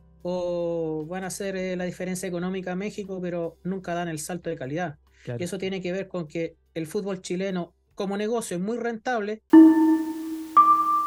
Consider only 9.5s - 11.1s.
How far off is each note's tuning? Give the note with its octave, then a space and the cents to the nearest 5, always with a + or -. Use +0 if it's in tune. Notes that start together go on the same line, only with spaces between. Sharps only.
D#4 +45
D6 +10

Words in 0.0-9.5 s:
o van a hacer eh, la diferencia económica a México, pero nunca dan el salto de calidad. Y eso tiene que ver con que el fútbol chileno como negocio es muy rentable,